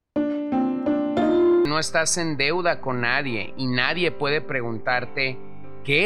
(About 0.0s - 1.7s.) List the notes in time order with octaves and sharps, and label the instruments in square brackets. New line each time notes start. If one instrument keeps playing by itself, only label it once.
[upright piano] D4
C4
D4
F4
D#4